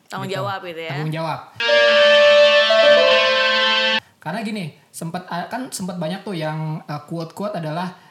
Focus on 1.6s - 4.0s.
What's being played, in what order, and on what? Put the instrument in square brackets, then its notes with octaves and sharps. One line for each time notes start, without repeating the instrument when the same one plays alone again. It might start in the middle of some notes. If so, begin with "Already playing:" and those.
Already playing: [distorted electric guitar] A#3
[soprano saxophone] D5
[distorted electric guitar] A3
[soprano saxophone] E5
D5
C5
[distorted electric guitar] A3